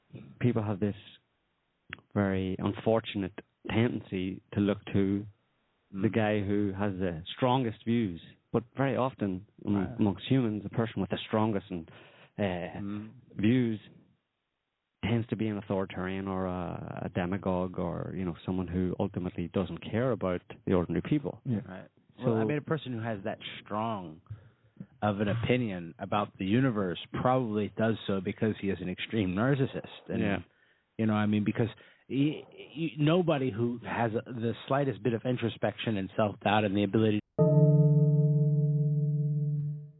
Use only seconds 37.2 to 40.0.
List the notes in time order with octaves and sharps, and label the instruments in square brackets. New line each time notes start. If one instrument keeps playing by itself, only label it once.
[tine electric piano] D3 [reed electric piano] E3 A4 D#5